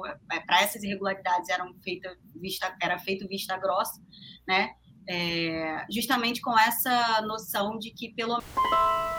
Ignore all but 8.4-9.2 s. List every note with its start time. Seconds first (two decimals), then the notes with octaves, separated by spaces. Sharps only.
8.57 C6
8.64 B5
8.72 E5